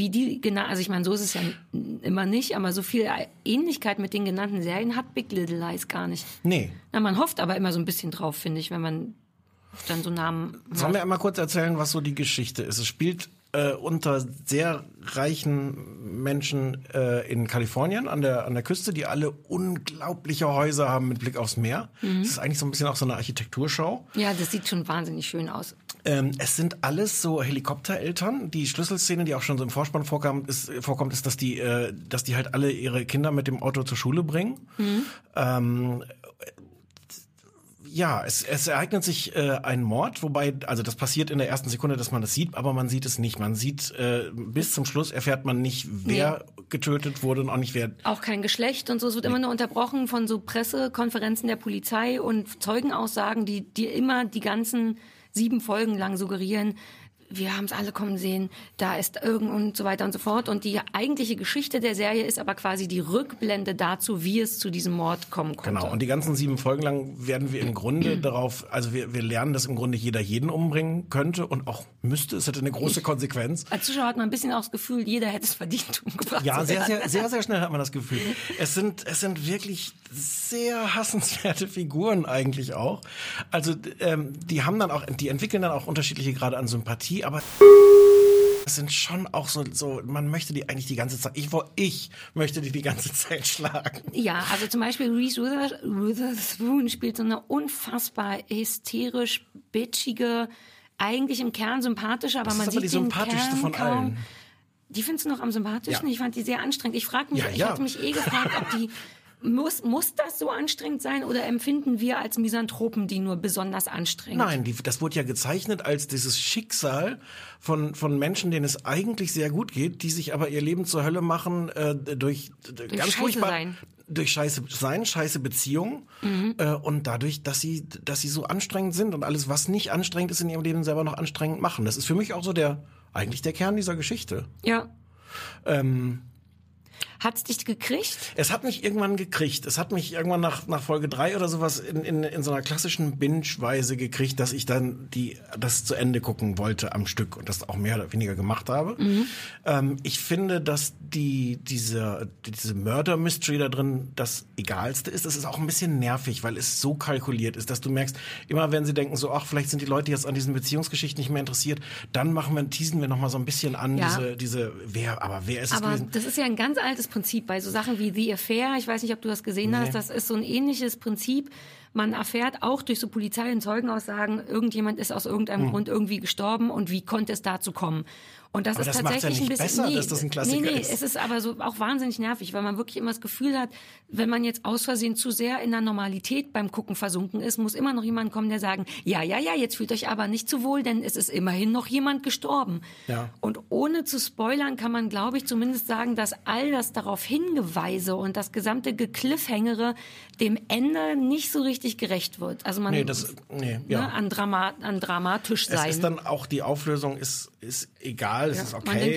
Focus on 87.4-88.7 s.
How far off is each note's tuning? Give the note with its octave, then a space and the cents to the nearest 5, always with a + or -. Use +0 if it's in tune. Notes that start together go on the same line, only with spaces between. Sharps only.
G#4 -45